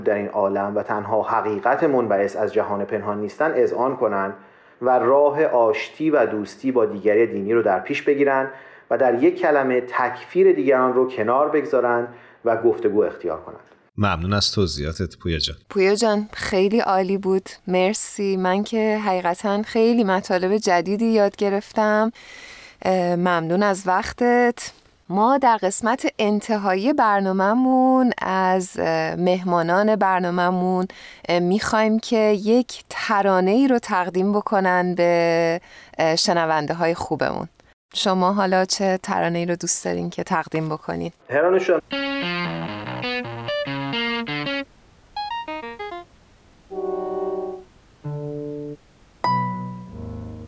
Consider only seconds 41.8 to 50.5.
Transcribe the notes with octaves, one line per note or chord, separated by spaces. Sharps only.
C#4
F3
E2
G#2
B1
B3
A#2
D5
C#3
A#3
D3
C#4
G#5
A#5
D#4
A#3
G#4
F4
F#3 G3 D#4 F#4 G4
D3
B2 F#3 B5
B2
G#1 D#2